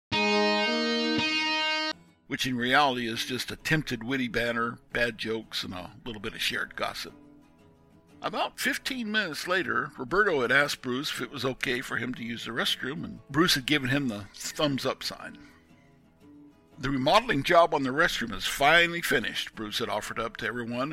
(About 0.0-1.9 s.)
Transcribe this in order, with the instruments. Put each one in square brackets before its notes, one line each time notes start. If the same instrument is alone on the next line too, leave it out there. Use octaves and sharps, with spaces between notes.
[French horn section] G#3 [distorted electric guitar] D#4
[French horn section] A#3
[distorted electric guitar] D#4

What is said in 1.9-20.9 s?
which in reality is just attempted witty banter, bad jokes, and a little bit of shared gossip. About 15 minutes later, Roberto had asked Bruce if it was okay for him to use the restroom, and Bruce had given him the thumbs up sign. The remodeling job on the restroom is finally finished, Bruce had offered up to everyone